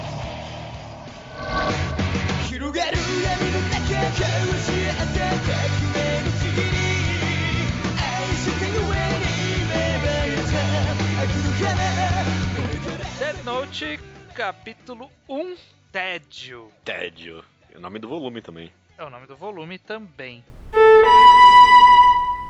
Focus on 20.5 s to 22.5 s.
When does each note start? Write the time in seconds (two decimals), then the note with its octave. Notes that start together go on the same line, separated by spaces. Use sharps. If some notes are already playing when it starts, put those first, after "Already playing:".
20.74 A4
21.06 B5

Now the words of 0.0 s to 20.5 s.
広がる闇の中交わし合った革命の次に愛したゆえに芽生えた悪の花 Dead Note, capítulo 1, Tédio. Tédio. É o nome do volume também. É o nome do volume também.